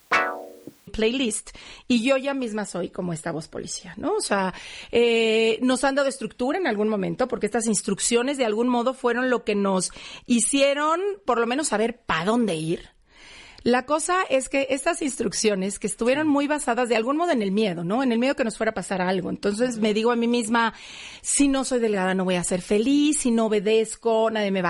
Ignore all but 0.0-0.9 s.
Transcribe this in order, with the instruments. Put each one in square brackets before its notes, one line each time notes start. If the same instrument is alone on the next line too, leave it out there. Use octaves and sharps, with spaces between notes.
[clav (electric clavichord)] A#3 B3 D4 F#4 C#5 E5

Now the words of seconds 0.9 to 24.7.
playlist y yo ya misma soy como esta voz policía, ¿no? O sea, eh, nos han dado estructura en algún momento porque estas instrucciones de algún modo fueron lo que nos hicieron por lo menos saber para dónde ir. La cosa es que estas instrucciones que estuvieron muy basadas de algún modo en el miedo, ¿no? En el miedo que nos fuera a pasar algo. Entonces me digo a mí misma, si no soy delgada no voy a ser feliz, si no obedezco nadie me va